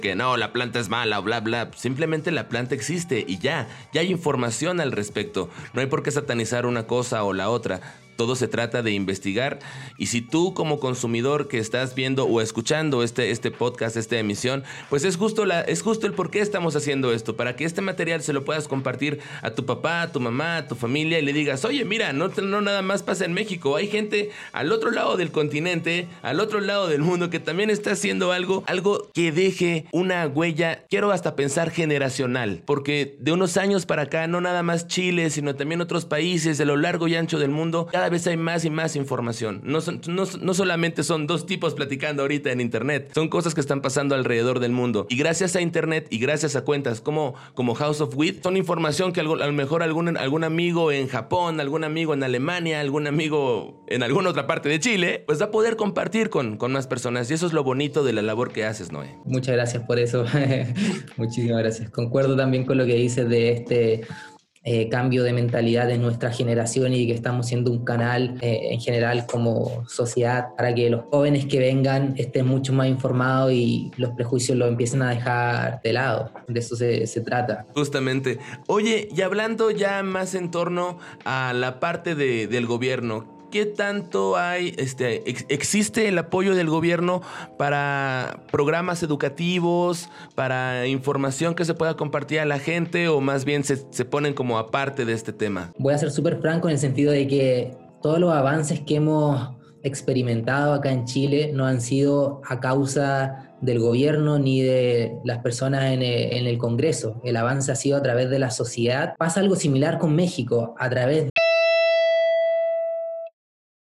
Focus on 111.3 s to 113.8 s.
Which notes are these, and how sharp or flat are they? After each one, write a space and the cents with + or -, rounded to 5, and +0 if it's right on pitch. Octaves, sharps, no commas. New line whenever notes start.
E5 +10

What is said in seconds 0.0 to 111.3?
que no, la planta es mala o bla, bla. Simplemente la planta existe y ya, ya hay información al respecto. No hay por qué satanizar una cosa o la otra. Todo se trata de investigar y si tú como consumidor que estás viendo o escuchando este, este podcast, esta emisión, pues es justo, la, es justo el por qué estamos haciendo esto, para que este material se lo puedas compartir tu papá, a tu mamá, a tu familia y le digas, oye, mira, no, no nada más pasa en México, hay gente al otro lado del continente, al otro lado del mundo que también está haciendo algo, algo que deje una huella, quiero hasta pensar generacional, porque de unos años para acá, no nada más Chile, sino también otros países de lo largo y ancho del mundo, cada vez hay más y más información. No, no, solamente son dos tipos platicando ahorita en Internet, son cosas que están pasando alrededor del mundo. Y gracias a Internet y gracias a cuentas como, como House of Wheat, son información que a lo mejor algún, algún amigo en Japón, algún amigo en Alemania, algún amigo en alguna otra parte de Chile, pues va a poder compartir con, con más personas. Y eso es lo bonito de la labor que haces, Noé. Muchas gracias por eso. Muchísimas gracias. Concuerdo también con lo que dices de este eh, cambio de mentalidad de nuestra generación y que estamos siendo un canal eh, en general como sociedad para que los jóvenes que vengan estén mucho más informados y los prejuicios los empiecen a dejar de lado. De eso se, se trata. Justamente. Oye, y hablando ya más en torno a la parte de, del gobierno, ¿Qué tanto hay, este, existe el apoyo del gobierno para programas educativos, para información que se pueda compartir a la gente o más bien se, se ponen como aparte de este tema? Voy a ser súper franco en el sentido de que todos los avances que hemos experimentado acá en Chile no han sido a causa del gobierno ni de las personas en el, Congreso. El avance ha sido a través de la sociedad. Pasa algo similar con México, a través